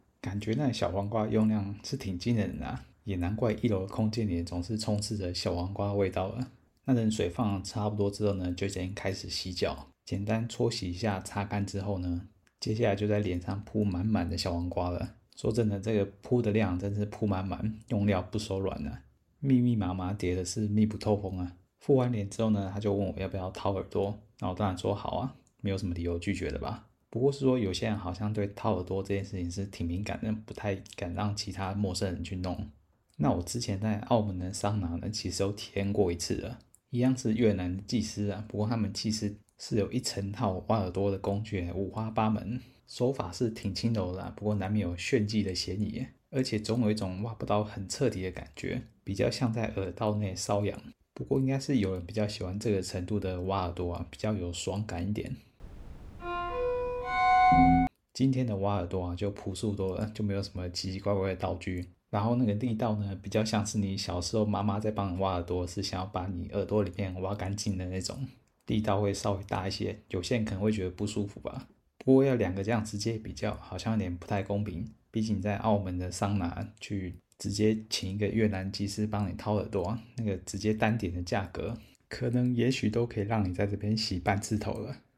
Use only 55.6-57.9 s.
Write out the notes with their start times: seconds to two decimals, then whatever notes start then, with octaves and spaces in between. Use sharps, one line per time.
56.21 F4
56.52 B4
57.03 F#5 C6
57.52 E1 E3 C4